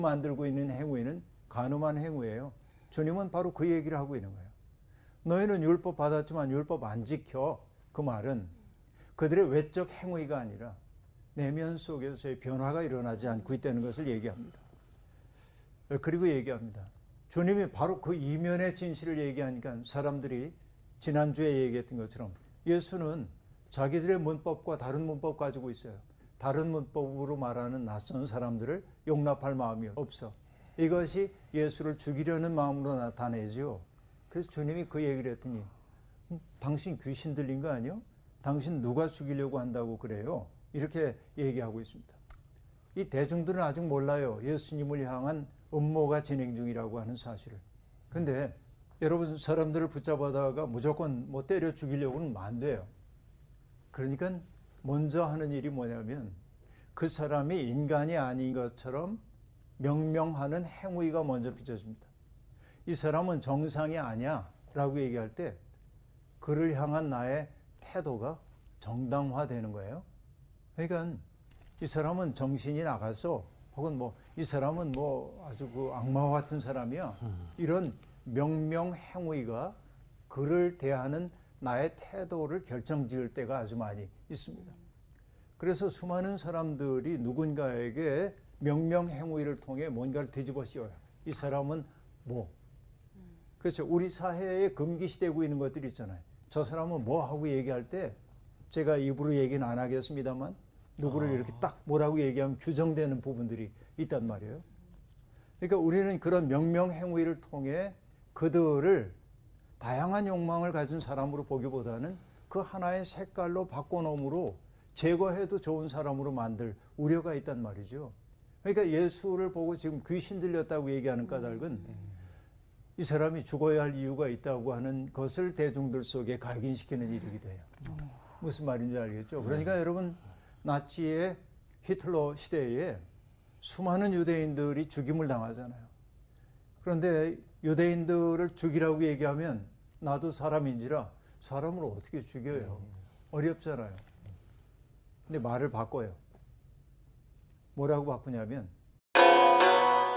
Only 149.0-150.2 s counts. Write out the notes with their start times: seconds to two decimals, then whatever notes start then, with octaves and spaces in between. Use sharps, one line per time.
149.15 C#3 F3 B3
149.60 B2 F#3 B3